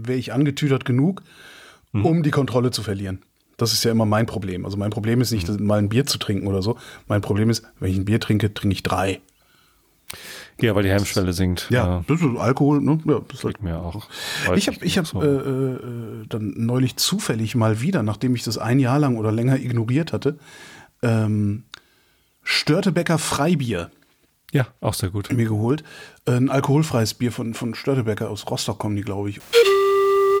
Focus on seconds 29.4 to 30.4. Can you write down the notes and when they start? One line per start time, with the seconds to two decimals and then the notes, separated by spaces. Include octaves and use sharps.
29.53 A#4
29.64 G4